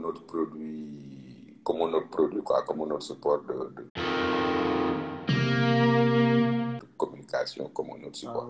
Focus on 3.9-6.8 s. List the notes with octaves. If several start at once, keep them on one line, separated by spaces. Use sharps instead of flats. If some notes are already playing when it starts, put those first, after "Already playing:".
F2 D#3
C3 A#3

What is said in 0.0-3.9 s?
autre produit, comme un autre produit, quoi, comme un autre support de,